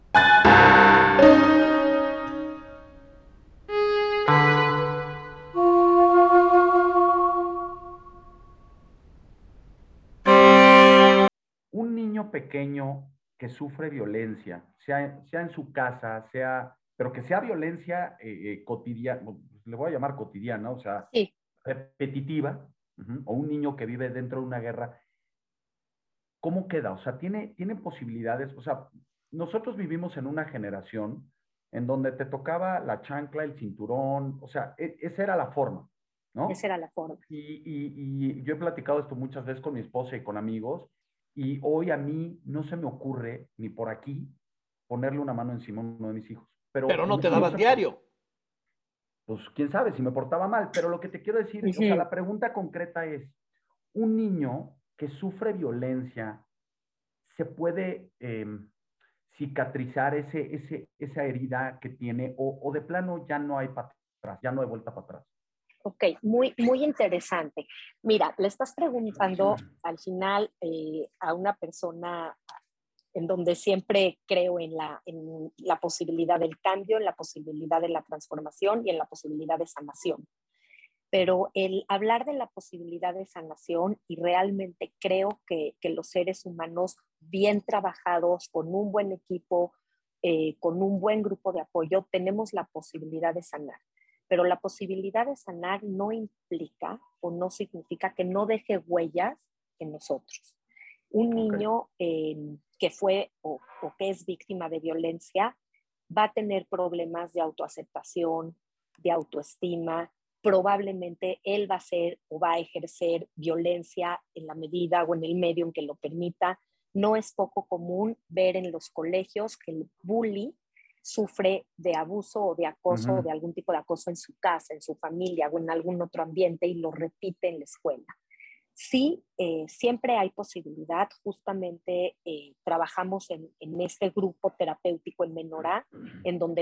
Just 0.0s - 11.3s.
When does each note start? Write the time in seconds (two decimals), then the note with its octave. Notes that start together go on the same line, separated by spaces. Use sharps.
0.15 G#5 F#6 A6
0.45 C2 G2
1.19 C#4 D#4
3.70 G#4
4.28 D3 B4
5.53 F4 C#6
10.27 G3 C4